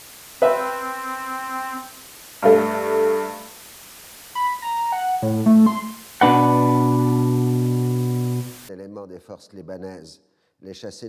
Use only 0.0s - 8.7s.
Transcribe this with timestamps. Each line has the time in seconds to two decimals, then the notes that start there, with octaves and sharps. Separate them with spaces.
0.42 C4 B4 E5
2.43 G2 A3
4.35 B5
4.62 A#5
4.92 F#5
5.22 A2
5.46 A3
5.66 C6
6.21 B2 D4 B4 F#5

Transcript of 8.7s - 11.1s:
éléments des forces libanaises les chasser